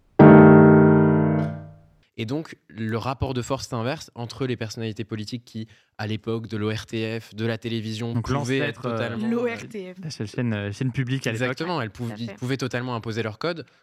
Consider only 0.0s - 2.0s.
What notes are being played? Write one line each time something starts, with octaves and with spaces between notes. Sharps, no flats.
G2 D#3 A3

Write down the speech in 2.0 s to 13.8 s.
Et donc le rapport de force inverse entre les personnalités politiques qui, à l'époque de l'ORTF, de la télévision, pouvaient être euh, totalement l'ORTF, la chaîne, chaîne publique. À Exactement, elles pouvaient, totalement imposer leurs codes.